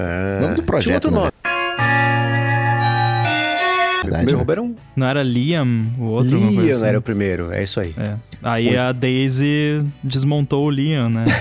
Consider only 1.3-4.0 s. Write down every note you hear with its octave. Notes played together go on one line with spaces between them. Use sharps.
F4 C#5 D#7 F7
A#2 C#4 D6 A6 D7
G5
D#4 F5 F#6 D7 E7
F#4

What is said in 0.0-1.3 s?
É. O nome do projeto, Tinha outro na nome.